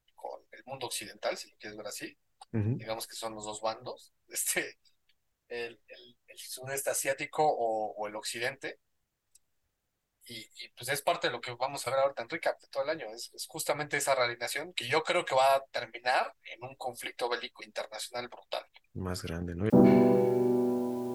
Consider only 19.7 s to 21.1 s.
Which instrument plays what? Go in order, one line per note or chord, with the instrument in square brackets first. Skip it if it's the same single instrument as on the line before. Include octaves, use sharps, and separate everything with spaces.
[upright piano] B2 G3 B3 E4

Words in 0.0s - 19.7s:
con el mundo occidental, si lo quieres ver así, digamos que son los dos bandos, este, el, el- el sudeste asiático o, o el occidente. Y, y, pues es parte de lo que vamos a ver ahorita en recap de todo el año. Es, es justamente esa realización que yo creo que va a terminar en un conflicto bélico internacional brutal. Más grande, ¿no?